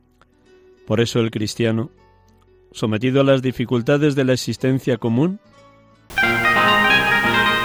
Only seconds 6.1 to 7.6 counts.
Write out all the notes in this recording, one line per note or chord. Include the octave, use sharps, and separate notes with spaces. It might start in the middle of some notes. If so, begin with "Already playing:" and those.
G5
A#2 F5
D#5
G#3 C4 D#4
A#5
G5
C2 G#5
G#4
A#4
A#2 G#3 A#4
C5
D#5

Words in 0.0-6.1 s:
Por eso el cristiano, sometido a las dificultades de la existencia común,